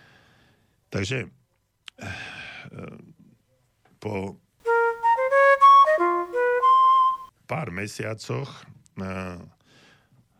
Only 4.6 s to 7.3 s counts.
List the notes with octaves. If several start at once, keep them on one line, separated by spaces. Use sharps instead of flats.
A#4
A#5
C5
C#5
C#6
D#5
F4
B4
C6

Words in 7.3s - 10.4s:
pár mesiacoch